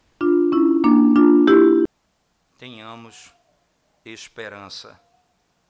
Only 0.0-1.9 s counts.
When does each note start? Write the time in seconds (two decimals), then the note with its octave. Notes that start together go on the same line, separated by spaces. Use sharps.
0.21 D4 F4
0.52 C#4 E4
0.84 A#3 D4
1.16 D4 F4
1.47 E4 G4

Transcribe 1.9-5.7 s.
tenhamos esperança.